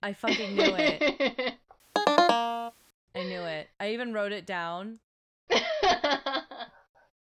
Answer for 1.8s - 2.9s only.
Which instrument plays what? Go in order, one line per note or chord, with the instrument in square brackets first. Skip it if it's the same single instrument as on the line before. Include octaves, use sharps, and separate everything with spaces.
[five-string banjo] G#4
D4
F4
A#3